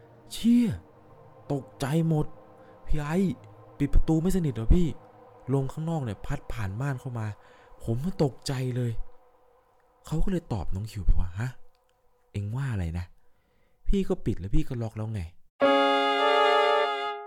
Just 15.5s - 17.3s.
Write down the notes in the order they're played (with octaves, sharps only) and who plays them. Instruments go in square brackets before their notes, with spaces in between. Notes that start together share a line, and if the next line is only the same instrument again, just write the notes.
[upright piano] C#4 [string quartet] G#4 F5
[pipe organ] A4 D5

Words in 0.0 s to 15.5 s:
เชี่ยตกใจหมดพี่ไอปิดประตูไม่สนิทเหรอพี่ลมข้างนอกเนี่ยพัดผ่านม่านเข้ามาผมมันตกใจเลยเขาก็เลยตอบน้องคิวไปว่าฮะเอ็งว่าอะไรนะพี่ก็ปิดแล้วพี่ก็ล็อกแล้วไง